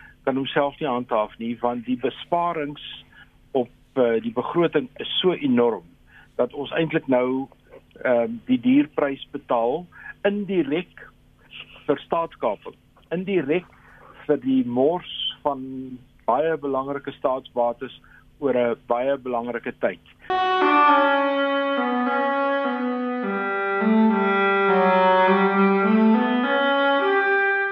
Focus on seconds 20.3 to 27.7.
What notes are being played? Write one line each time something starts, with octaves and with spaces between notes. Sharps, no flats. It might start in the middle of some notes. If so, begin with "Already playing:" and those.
Already playing: F#4
D4
C#4
B3
C#4
B3
G3
A3
G3
F#3
G3
G3
A3
B3
C#4
G4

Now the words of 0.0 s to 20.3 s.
kan homself nie handhaaf nie want die besparings op uh, die begroting is so enorm dat ons eintlik nou ehm uh, die dierprys betaal indirek vir staatskaping indirek vir die mors van baie belangrike staatsbates oor 'n baie belangrike tyd